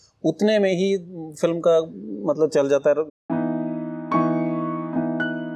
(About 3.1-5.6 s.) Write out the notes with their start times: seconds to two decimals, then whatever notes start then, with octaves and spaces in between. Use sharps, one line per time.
3.30 E3 B3 D#4
4.11 E3 B3 D#4 C#6
4.93 E3 B3 D#4
5.20 F#6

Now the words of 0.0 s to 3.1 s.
उतने में ही फ़िल्म का मतलब चल जाता है